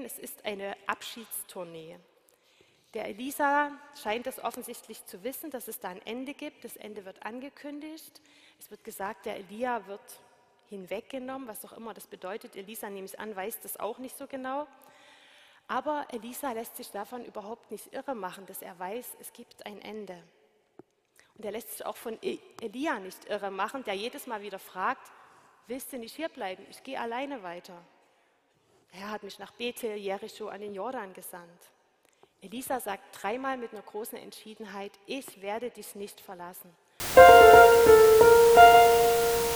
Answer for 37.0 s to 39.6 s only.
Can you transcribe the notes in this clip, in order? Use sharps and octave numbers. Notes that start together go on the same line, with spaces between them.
C5 F5
A#4
A4
A#4
A4
A#4
A#4 F5